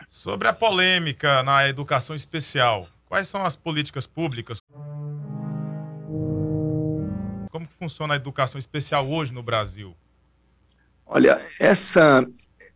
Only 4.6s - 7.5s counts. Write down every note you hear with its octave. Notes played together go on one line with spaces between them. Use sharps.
D3
C3 D#3 G#3
G1 G#2 B2 D#3
A1 F2 G3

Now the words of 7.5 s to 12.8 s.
Como funciona a educação especial hoje no Brasil? Olha, essa,